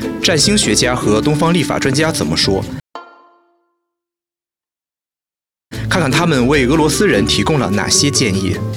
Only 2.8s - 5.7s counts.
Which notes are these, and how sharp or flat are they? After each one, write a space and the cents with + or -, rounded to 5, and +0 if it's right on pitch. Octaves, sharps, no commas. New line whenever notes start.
F4 -15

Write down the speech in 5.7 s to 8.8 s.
看看他们为俄罗斯人提供了哪些建议。